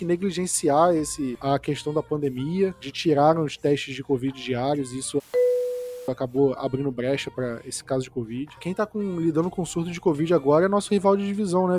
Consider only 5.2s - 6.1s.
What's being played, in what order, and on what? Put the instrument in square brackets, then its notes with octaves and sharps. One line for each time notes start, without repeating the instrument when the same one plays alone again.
[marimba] B4